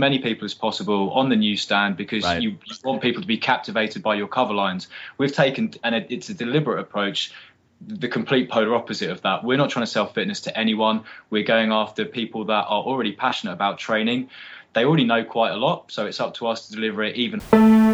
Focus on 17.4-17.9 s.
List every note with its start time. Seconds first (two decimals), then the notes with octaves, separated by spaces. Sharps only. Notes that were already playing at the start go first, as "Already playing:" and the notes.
17.53 A3